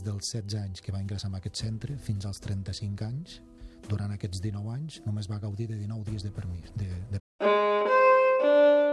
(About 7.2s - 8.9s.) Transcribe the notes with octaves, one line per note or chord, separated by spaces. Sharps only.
G#3
C5
D4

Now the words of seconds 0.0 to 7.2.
dels 16 anys que va ingressar en aquest centre fins als 35 anys, durant aquests 19 anys, només va gaudir de 19 dies de permís, de, de,